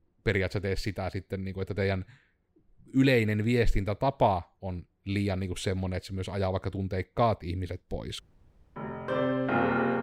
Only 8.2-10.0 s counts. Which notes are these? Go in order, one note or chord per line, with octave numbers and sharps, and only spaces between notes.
F1
C3 C5 D5 G6
F#1 G3 A#3 F4